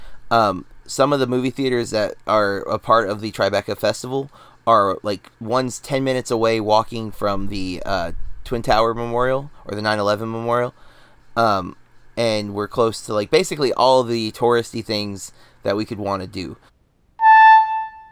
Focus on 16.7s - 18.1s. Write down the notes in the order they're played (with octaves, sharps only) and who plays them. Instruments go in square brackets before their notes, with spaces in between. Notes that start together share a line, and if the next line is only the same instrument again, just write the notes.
[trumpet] A5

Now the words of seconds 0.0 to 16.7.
Um, some of the movie theaters that are a part of the Tribeca Festival are like one's ten minutes away walking from the uh, Twin Tower Memorial or the 9/11 Memorial. Um, and we're close to like basically all the touristy things that we could want to do.